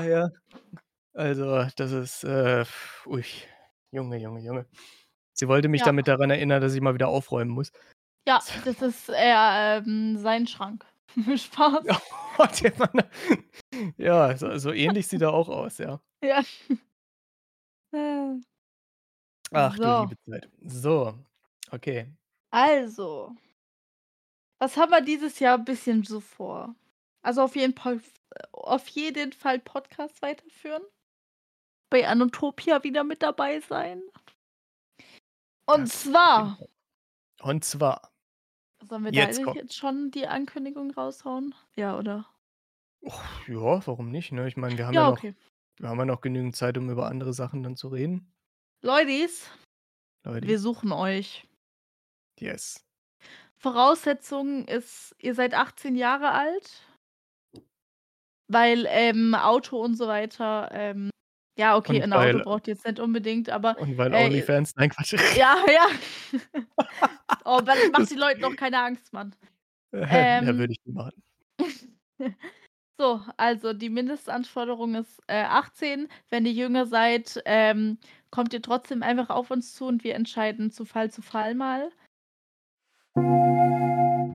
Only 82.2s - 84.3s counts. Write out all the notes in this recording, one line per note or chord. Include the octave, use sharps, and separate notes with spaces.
C#3 B3 F4 F5 G#5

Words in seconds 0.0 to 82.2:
daher also, das ist, äh, ui, Junge, Junge, Junge. Sie wollte mich Ja. damit daran erinnern, dass ich mal wieder aufräumen muss. Ja, das ist, äh, ähm, sein Schrank. Spaß. Ja, der Mann ja, so so ähnlich sieht er auch aus, ja. Ja. Ach du So. liebe Zeit. So, okay. Also, was haben wir dieses Jahr bisschen so vor? Also, auf jeden Fall auf jeden Fall Podcast weiterführen. Bei Anotopia wieder mit dabei sein. Und Das zwar Fall. Und zwar sollen wir Jetzt da kommt jetzt schon die Ankündigung raushauen? Ja, oder? Och, ja, warum nicht, ne? Ich meine, wir haben ja Ja, noch okay. wir haben ja noch genügend Zeit, um über andere Sachen dann zu reden. Leutis, Leute. wir suchen euch. Yes. Voraussetzung ist, ihr seid 18 Jahre alt. Weil, ähm, Auto und so weiter, ähm ja, okay, Und ein Auto weil braucht ihr jetzt nicht unbedingt, aber, und weil äh Onlyfans nein, Quatsch. ja, ja. Oh, dann mach den Leuten doch keine Angst, Mann. Ja, Ähm. würde ich nie machen. So, also die Mindestanforderung ist, äh, 18. Wenn ihr jünger seid, ähm, kommt ihr trotzdem einfach auf uns zu und wir entscheiden zu Fall zu Fall mal.